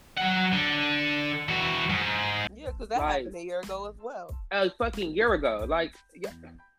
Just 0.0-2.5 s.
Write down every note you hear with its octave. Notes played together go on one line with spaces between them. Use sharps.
F#3 F#5
D3
E3 F#4
G#2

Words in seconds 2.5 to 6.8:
Yeah, because that Like- happened a year ago as well. A fucking year ago, like, yeah,